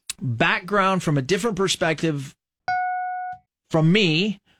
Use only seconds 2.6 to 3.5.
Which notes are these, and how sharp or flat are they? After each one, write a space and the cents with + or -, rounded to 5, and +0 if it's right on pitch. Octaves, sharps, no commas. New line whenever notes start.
F#5 -20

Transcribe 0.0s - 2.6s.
background from a different perspective